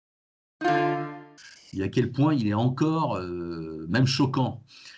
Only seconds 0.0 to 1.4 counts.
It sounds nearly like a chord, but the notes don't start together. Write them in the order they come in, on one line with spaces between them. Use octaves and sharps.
D#4 F4 D3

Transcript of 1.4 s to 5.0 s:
et à quel point il est encore euh, même choquant.